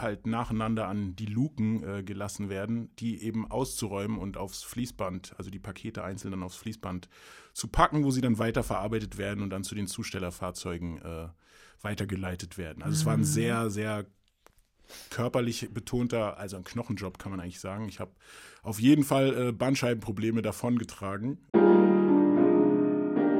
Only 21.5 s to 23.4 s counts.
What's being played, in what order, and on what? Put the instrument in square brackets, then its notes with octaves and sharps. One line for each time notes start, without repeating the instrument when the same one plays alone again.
[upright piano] D#3 G3 A#3 D#4 G#4 [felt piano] F4
[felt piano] D4
[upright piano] C3 F3 G#3 D#4
D#3 A#3 D4 G4